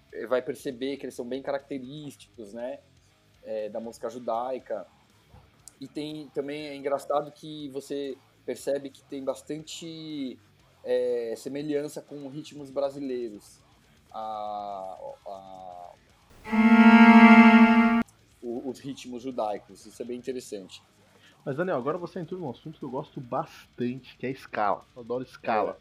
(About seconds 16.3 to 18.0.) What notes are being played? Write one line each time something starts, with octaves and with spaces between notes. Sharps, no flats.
A3 A#3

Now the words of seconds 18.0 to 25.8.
os ritmos judaicos. Isso é bem interessante. Mas, Daniel, agora você entrou num assunto que eu gosto bastante, que é escala. Eu adoro escala.